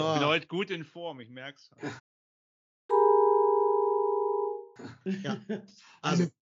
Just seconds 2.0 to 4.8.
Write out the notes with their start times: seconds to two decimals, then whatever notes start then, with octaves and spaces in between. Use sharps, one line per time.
2.89 G4 G#4 A#4 G#5 A#5 B5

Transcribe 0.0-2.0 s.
bin heute gut in Form, ich merk's.